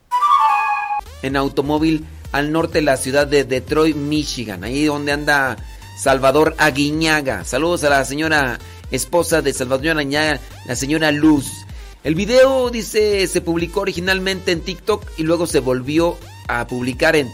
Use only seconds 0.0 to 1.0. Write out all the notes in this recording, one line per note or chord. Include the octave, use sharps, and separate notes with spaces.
B5
D6
C#6
A5
G#5